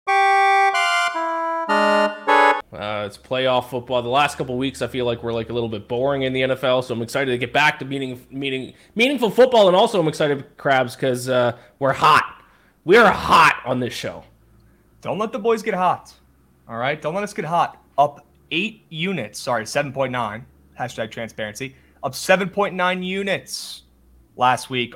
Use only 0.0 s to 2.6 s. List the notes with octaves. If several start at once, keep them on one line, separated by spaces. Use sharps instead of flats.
G4 C#6 D6
F5 C6 D6 F6 F#6
E4
G#3 D4 D#5 F6
D4 G#4 A4 B4 C#5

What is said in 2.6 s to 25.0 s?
Uh, it's playoff football. The last couple weeks, I feel like we're like a little bit boring in the NFL, so I'm excited to get back to meaning, meaning, meaningful football, and also I'm excited, Krabs, because uh, we're hot. We are hot on this show. Don't let the boys get hot. All right, don't let us get hot. Up eight units. Sorry, seven point nine. Hashtag transparency. Up seven point nine units last week.